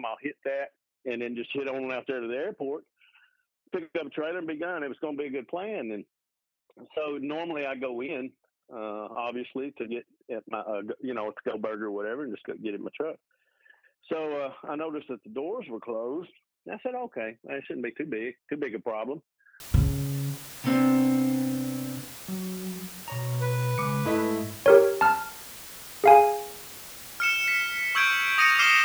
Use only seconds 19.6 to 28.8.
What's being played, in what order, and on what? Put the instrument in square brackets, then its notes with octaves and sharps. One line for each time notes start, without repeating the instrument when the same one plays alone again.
[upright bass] C#3
[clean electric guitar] C3 B3 C4 D4
[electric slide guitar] F#3
B2 C#5 A#5
[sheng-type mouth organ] B4
[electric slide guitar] C#3 G#3 [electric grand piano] D6 C#7
[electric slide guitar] G#2 [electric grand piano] A3 E4 D#5
[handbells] G4 A#4 C#5
A5 F6
G#4 F5 G#5
[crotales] F6 C#7 E7
B6
C#6 E6 G6 G#6 D7
D#6 A#6 C#7 D#7 F7
D6 F6 C7 D#7 E7 G7